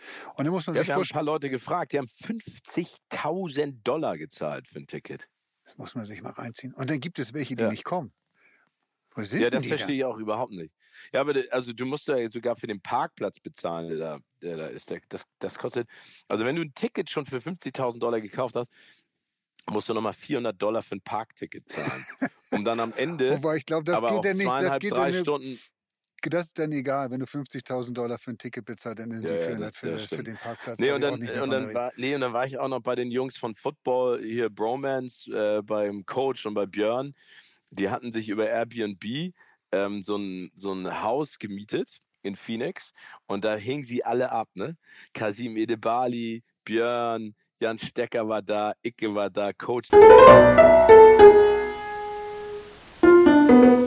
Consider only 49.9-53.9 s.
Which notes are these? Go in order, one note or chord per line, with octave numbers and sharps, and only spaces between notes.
G#4
A4
B4
C5
B1 B2 D5
E5
A4
G#4
F4
D4
B3
B3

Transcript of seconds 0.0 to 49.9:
Und dann muss man ja, sich vorstellen. ein paar Leute gefragt, die haben 50.000 Dollar gezahlt für ein Ticket. Das muss man sich mal reinziehen. Und dann gibt es welche, die ja. nicht kommen. Wo sind ja, das verstehe ich auch überhaupt nicht. Ja, aber also du musst ja sogar für den Parkplatz bezahlen, der da, der da ist. Der, das, das kostet, also wenn du ein Ticket schon für 50.000 Dollar gekauft hast, musst du nochmal 400 Dollar für ein Parkticket zahlen. um dann am Ende, Wobei ich glaube, das geht ja nicht, das geht drei Stunden, das ist dann egal, wenn du 50.000 Dollar für ein Ticket bezahlst, dann sind ja, die 400 ja, für, für, den Parkplatz. Nee und, dann, und dann war, nee, und dann war ich auch noch bei den Jungs von Football, hier Bromance, äh, beim Coach und bei Björn die hatten sich über Airbnb ähm, so, ein, so ein Haus gemietet in Phoenix und da hingen sie alle ab, ne? Kasim Edebali, Björn, Jan Stecker war da, Icke war da, Coach.